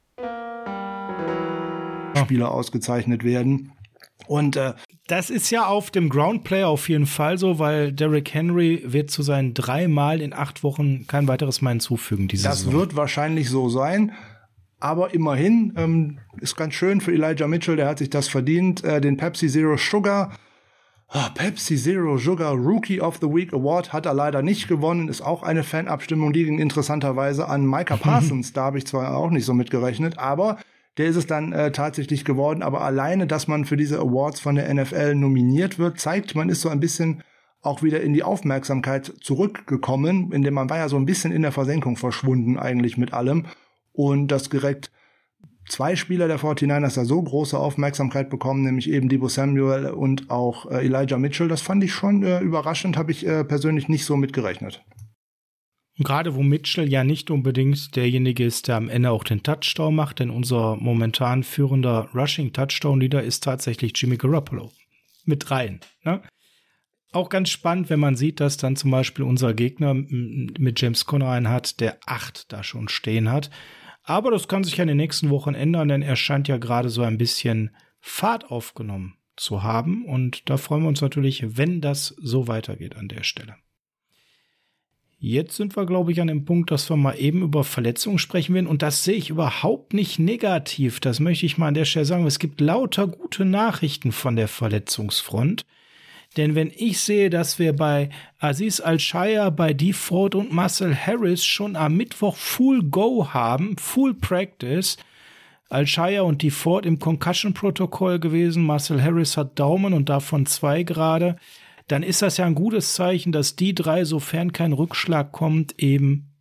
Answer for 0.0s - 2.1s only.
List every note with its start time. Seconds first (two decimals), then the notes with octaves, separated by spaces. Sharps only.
0.18 B3
0.23 A#3
0.66 G3
1.09 F#3
1.19 E3
1.28 F#3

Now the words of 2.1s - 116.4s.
Spieler ausgezeichnet werden. Und äh, das ist ja auf dem Groundplay auf jeden Fall so, weil Derrick Henry wird zu seinen dreimal in acht Wochen kein weiteres Mal hinzufügen. Diese das Saison. wird wahrscheinlich so sein. Aber immerhin ähm, ist ganz schön für Elijah Mitchell, der hat sich das verdient, äh, den Pepsi Zero Sugar Oh, Pepsi Zero Sugar Rookie of the Week Award hat er leider nicht gewonnen. Ist auch eine Fanabstimmung, die ging interessanterweise an Micah Parsons. da habe ich zwar auch nicht so mitgerechnet, aber der ist es dann äh, tatsächlich geworden. Aber alleine, dass man für diese Awards von der NFL nominiert wird, zeigt, man ist so ein bisschen auch wieder in die Aufmerksamkeit zurückgekommen, indem man war ja so ein bisschen in der Versenkung verschwunden eigentlich mit allem und das direkt zwei Spieler der 49ers da so große Aufmerksamkeit bekommen, nämlich eben Debo Samuel und auch äh, Elijah Mitchell. Das fand ich schon äh, überraschend, habe ich äh, persönlich nicht so mitgerechnet. Gerade wo Mitchell ja nicht unbedingt derjenige ist, der am Ende auch den Touchdown macht, denn unser momentan führender Rushing Touchdown Leader ist tatsächlich Jimmy Garoppolo. Mit rein. Ne? Auch ganz spannend, wenn man sieht, dass dann zum Beispiel unser Gegner mit James Conner einen hat, der acht da schon stehen hat. Aber das kann sich ja in den nächsten Wochen ändern, denn er scheint ja gerade so ein bisschen Fahrt aufgenommen zu haben. Und da freuen wir uns natürlich, wenn das so weitergeht an der Stelle. Jetzt sind wir, glaube ich, an dem Punkt, dass wir mal eben über Verletzungen sprechen werden. Und das sehe ich überhaupt nicht negativ. Das möchte ich mal an der Stelle sagen. Es gibt lauter gute Nachrichten von der Verletzungsfront. Denn wenn ich sehe, dass wir bei Aziz Al-Shaya, bei Default und Marcel Harris schon am Mittwoch Full Go haben, Full Practice, Al-Shaya und Default im Concussion-Protokoll gewesen, Marcel Harris hat Daumen und davon zwei gerade, dann ist das ja ein gutes Zeichen, dass die drei, sofern kein Rückschlag kommt, eben